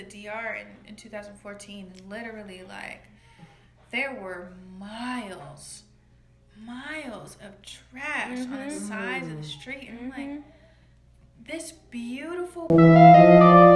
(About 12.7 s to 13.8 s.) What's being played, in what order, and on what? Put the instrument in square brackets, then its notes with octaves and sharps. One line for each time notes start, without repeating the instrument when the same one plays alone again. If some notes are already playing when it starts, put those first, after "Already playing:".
Already playing: [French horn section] E3
[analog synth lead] E5
F5
[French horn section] F3 [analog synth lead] D#5
[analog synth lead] D5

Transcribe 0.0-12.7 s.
DR in, in 2014, and literally, like, there were miles, miles of trash on the Mhm. sides of the street. And I'm like, Mhm. this beautiful